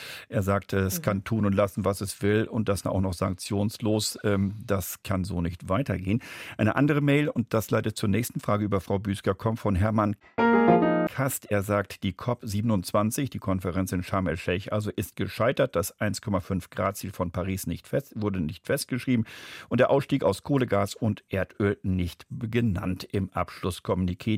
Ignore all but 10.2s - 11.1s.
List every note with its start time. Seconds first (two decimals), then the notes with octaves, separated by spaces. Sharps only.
10.38 A#3 A#4
10.53 G#3 G#4
10.68 F3 F4
10.82 D#4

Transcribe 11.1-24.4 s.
Kast. Er sagt, die COP27, die Konferenz in Sharm el-Sheikh, also ist gescheitert. Das 1,5 Grad Ziel von Paris nicht fest, wurde nicht festgeschrieben und der Ausstieg aus Kohle, Gas und Erdöl nicht genannt im Abschlusskommuniqué.